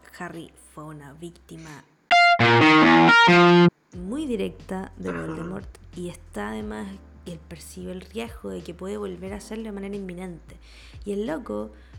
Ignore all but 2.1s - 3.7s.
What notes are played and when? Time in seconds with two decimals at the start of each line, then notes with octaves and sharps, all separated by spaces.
2.12 F5
2.40 A#2
2.61 D#3
2.82 E2
3.09 A#4
3.28 F3